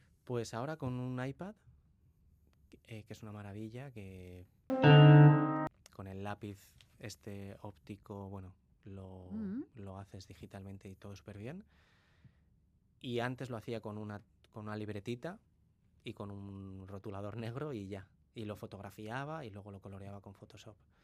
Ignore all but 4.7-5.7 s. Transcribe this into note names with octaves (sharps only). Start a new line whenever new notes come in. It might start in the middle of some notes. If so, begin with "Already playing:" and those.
Already playing: C4
D3 D#4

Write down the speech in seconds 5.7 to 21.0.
con el lápiz este óptico, bueno, lo, mm. lo haces digitalmente y todo súper bien. Y antes lo hacía con una, con una libretita y con un rotulador negro y ya. Y lo fotografiaba y luego lo coloreaba con Photoshop.